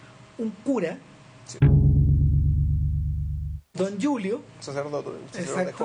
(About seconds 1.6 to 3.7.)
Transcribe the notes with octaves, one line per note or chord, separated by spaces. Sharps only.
G1 D2 C#3